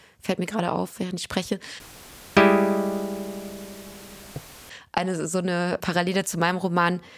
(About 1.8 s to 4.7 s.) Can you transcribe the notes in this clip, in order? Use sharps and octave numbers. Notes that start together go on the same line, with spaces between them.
G3 G#3 E4 G4 D#5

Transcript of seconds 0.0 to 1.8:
fällt mir gerade auf, während ich spreche,